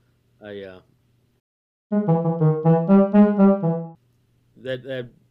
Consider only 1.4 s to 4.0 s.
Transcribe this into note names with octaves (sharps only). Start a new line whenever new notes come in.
G#3
E3
E3
D#3
E3
G3
G#3
G3
E3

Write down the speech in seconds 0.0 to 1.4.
I uh,